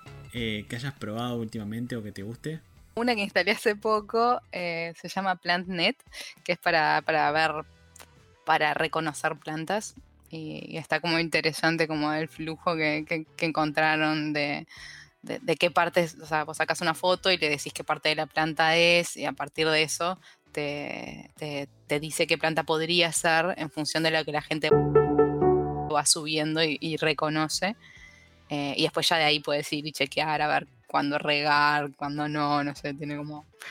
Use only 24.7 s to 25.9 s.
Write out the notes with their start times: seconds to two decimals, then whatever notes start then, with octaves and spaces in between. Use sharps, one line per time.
24.71 D2 A4
24.95 A4
25.07 D3
25.18 A4
25.42 D2 F#4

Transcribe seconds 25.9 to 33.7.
va subiendo y, reconoce. Eh, y después ya de ahí puedes ir y chequear a ver cuándo regar, cuándo no, no sé, tiene como...